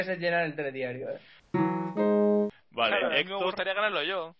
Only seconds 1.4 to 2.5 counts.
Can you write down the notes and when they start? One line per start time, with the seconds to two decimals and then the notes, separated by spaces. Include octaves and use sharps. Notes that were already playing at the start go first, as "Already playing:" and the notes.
1.54 E3 F#3
1.97 G#3 D#4 C5